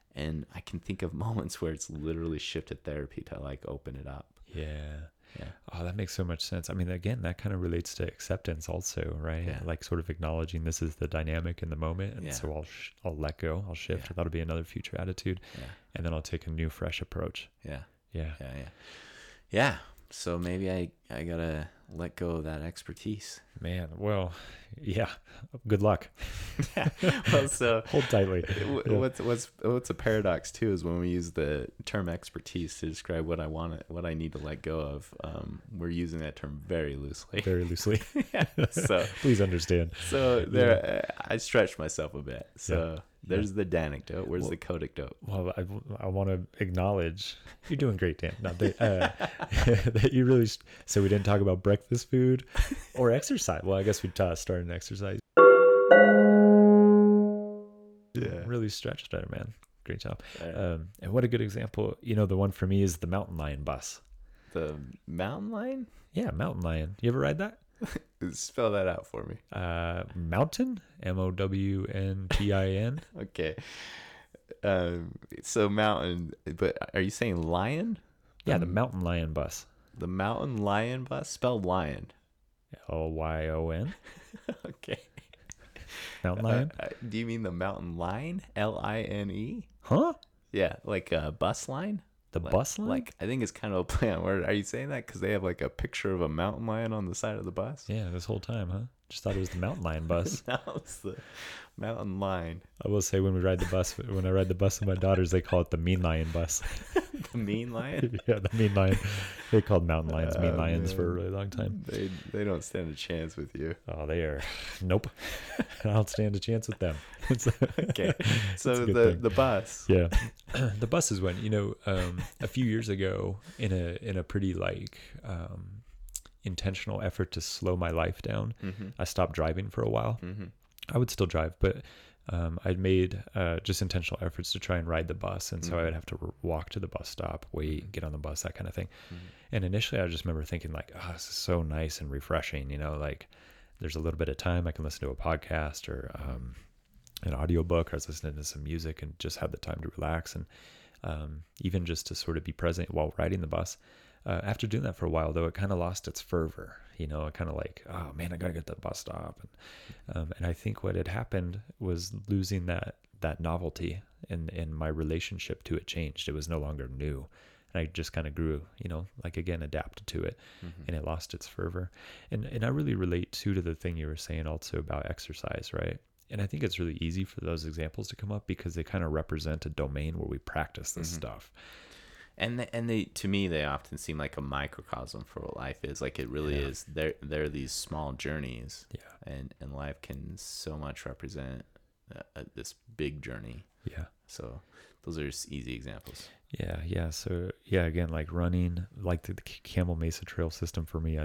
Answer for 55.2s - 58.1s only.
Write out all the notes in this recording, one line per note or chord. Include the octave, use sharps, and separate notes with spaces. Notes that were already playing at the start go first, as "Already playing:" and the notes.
G4 B4
G#3 C5 F5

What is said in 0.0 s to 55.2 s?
And I can think of moments where it's literally shifted therapy to like open it up. Yeah. Yeah. Oh, that makes so much sense. I mean, again, that kind of relates to acceptance also, right? Yeah. Like sort of acknowledging this is the dynamic in the moment. And Yeah. so I'll, sh- I'll let go, I'll shift. Yeah. That'll be another future attitude. Yeah. And then I'll take a new, fresh approach. Yeah. Yeah. Yeah. Yeah. Yeah. So maybe I, I gotta let go of that expertise. Man, well, yeah. Good luck. well, so Hold tightly. Wh- Yeah. What's what's what's a paradox too is when we use the term expertise to describe what I want, what I need to let go of. Um, we're using that term very loosely. Very loosely. so Please understand. so there, uh, I stretched myself a bit. So there's the danecdote. Where's Well- the codicdote? Well, I, I want to acknowledge you're doing great, Dan. Not that, uh, that you really. So we didn't talk about breakfast food or exercise. Well, I guess we uh, started an exercise.